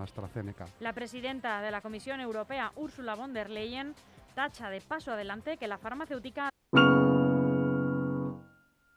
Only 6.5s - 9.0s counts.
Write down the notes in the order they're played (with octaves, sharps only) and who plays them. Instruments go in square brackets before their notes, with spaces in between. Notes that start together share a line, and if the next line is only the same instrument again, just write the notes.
[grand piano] F#1 C#3 B3 C#6 F6 F7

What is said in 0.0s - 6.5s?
AstraZeneca. La presidenta de la Comisión Europea, Ursula von der Leyen, tacha de paso adelante que la farmacéutica